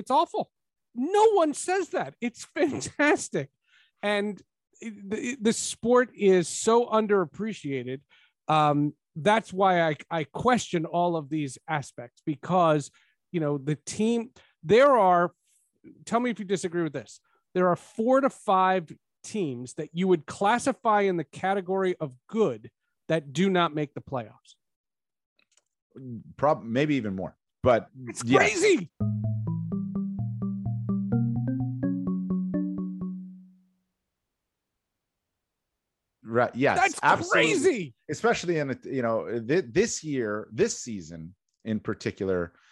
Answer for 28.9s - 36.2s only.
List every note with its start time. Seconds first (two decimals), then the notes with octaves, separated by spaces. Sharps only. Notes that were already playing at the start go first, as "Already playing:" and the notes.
29.01 A2 G#3
29.24 A2
29.47 E3
29.72 G3
29.95 G3
30.19 A#2
30.42 G3
30.66 A#2
30.89 G3
31.12 B2 A#3
31.36 B2
31.48 C4
31.60 B2
31.83 F#3 C#4
32.07 F#3
32.30 F#3
32.54 F#3 D4
32.78 F#3
33.01 F#3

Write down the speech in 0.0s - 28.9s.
it's awful. No one says that. It's fantastic. And the, the sport is so underappreciated. Um, that's why I, I question all of these aspects because, you know, the team, there are, tell me if you disagree with this. There are four to five teams that you would classify in the category of good that do not make the playoffs? Prob maybe even more. But it's crazy.